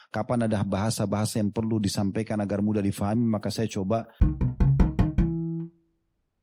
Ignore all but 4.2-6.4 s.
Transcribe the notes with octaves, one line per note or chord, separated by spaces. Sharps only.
D#3
B2
C#3
D#3
D#3
E3